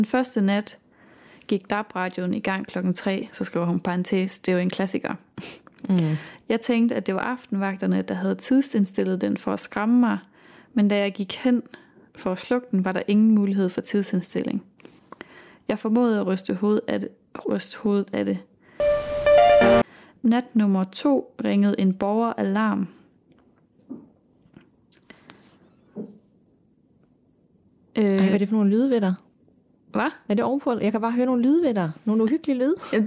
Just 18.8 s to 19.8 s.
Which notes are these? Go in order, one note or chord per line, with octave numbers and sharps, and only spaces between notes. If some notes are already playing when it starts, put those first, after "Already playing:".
Already playing: D5
D5
F5
D5
A#2 G3 A#3 D5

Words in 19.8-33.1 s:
Nat nummer to ringede en borgeralarm. Ej, hvad er Øh, det for nogle lyde ved dig? hvad? Er det ovenpå? Jeg kan bare høre nogle lyde ved dig. Nogle uhyggelige lyde. Jamen,